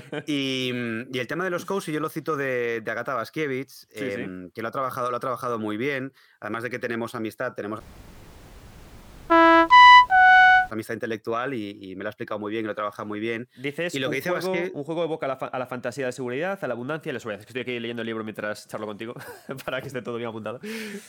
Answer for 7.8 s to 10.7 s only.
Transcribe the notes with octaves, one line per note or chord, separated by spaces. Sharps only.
E4
B5
F#5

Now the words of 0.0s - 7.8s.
Y, y el tema de los coach, y yo lo cito de, de Agata Baskiewicz, em, que lo ha, trabajado, lo ha trabajado muy bien, además de que tenemos amistad, tenemos